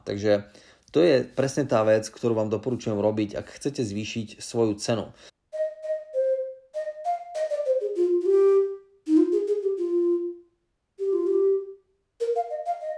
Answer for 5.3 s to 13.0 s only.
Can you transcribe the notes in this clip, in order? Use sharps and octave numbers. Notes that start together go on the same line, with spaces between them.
D#5
D#5
C5
D#5
F5
D#5
D5
C5
G#4
F4
F4
G4
D#4
F4
G#4
G#4
G4
F4
G4
F4
G4
A#4
F5
D#5
F5
D#5